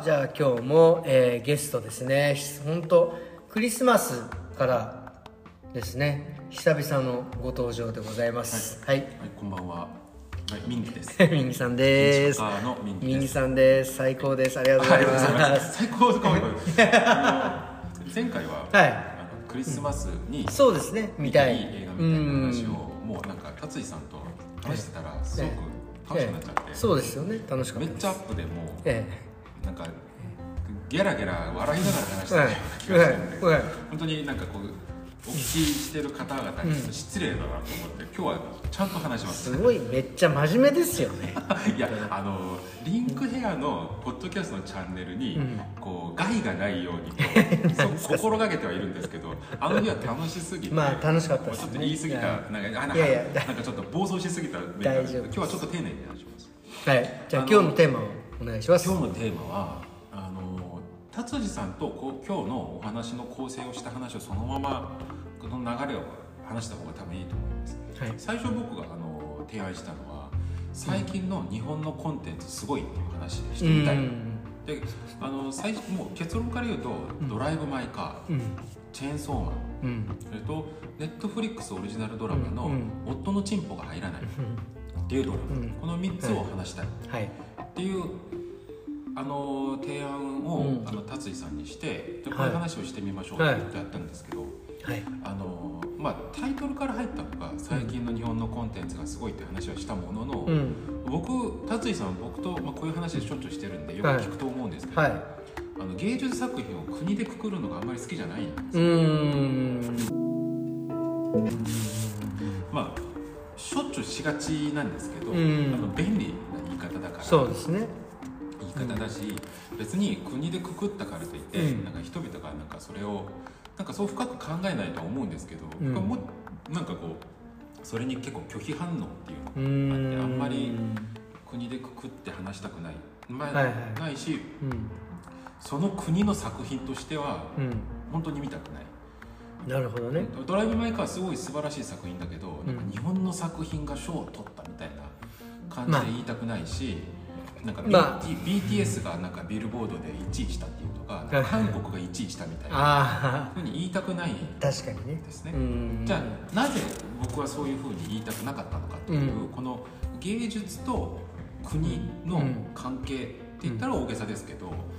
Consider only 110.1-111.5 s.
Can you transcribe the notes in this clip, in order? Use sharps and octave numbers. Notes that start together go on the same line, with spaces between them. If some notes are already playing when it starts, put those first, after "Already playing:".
Already playing: C#3 E3 B3 E4
E4
A2 B4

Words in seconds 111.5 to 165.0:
まあしょっちゅうしがちなんですけど、うんあの便利な言い方だからそうですね。言い方だし、別に国でくくったからといって、うんなんか人々がなんかそれをなんかそう深く考えないとは思うんですけど、うんもうなんかこうそれに結構拒否反応っていううのがあって。あんまり国でくくって話したくない、まあはいはいないしうん。その国の作品としてはうん。本当に見たくない。なるほどね。ドライブ・マイ・カーはすごい素晴らしい作品だけど、うんなんか日本の作品が賞を取ったみたいな感じで言いたくないし、なんか BT、まあ BTS がなんかビルボードで1位したっていうとか、韓国が1位したみたいなあふうに言いたくないあ、確かにね。ですね。うん。じゃあなぜ僕はそういうふうに言いたくなかったのかという、うんこの芸術と国の関係って言ったら大げさですけど、